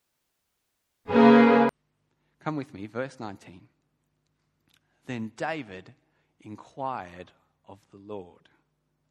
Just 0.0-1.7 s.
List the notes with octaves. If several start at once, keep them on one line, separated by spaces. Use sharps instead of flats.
C#3 A#3 G#4 B4